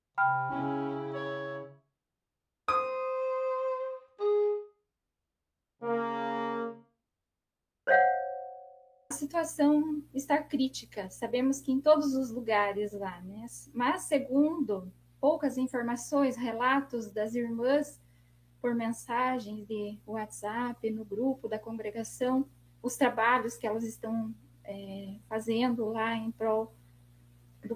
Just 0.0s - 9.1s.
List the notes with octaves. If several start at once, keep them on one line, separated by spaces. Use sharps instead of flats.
C3 G5 B5 F6
C#3 C#4 E4
C#5
C5 D#6
G#4
C#3 A#3
C5 C#5 D#5 F5 F#5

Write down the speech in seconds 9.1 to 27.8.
situação está crítica, sabemos que em todos os lugares lá, né? Mas segundo poucas informações, relatos das irmãs por mensagens de WhatsApp no grupo da congregação, os trabalhos que elas estão é, fazendo lá em prol do